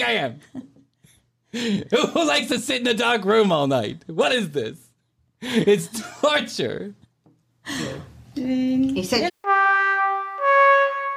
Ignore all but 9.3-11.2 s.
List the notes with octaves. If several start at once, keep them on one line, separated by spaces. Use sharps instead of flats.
G4
C#5